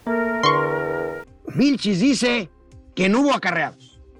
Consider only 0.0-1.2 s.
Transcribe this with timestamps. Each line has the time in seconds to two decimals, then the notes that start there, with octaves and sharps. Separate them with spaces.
0.07 A3 A#3 A#4
0.43 E2 D3 C6 C#6